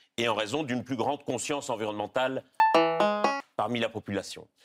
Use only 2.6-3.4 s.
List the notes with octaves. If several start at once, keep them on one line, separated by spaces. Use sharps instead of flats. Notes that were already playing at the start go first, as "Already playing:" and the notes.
Already playing: A5
E3
G#3
C#4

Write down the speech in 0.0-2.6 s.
et en raison d'une plus grande conscience environnementale